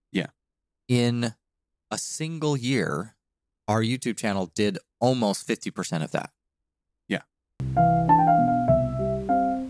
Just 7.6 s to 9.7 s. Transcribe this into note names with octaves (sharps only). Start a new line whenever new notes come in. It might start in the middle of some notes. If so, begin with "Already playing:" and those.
Already playing: C2
E3 F5
D4 A5
G5
F5
B2
F5
C2 E5
G3
C4 F5